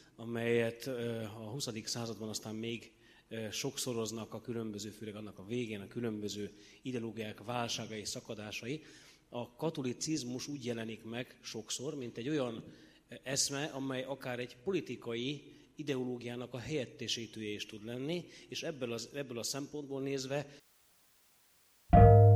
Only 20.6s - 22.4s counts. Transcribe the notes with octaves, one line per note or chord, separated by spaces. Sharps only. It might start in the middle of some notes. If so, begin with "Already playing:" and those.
G#2 A#4 D#5 F5